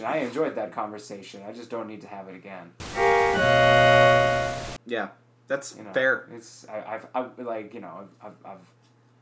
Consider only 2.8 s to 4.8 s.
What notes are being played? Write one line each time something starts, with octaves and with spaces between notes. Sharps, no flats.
G4 A#4 F5 G#5 C#6
B2 C#5 D#5 F5 F#6